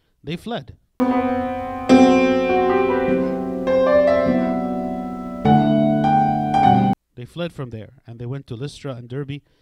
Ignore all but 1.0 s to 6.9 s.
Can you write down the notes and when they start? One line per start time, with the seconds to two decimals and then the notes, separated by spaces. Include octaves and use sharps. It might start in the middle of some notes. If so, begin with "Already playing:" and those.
Already playing: B3 C4
1.11 B3
1.89 F#3 B3 C4 F#4 A4
2.49 F#4
2.69 G4
2.89 B4
3.08 F#3 C4 E4 G4
3.67 C5
3.87 D5
4.07 E5
4.26 F#3 B3 E4
5.45 D3 A3 E4 F#5
6.04 G5
6.54 G5
6.63 B2 G3 C4 F#5
6.74 G5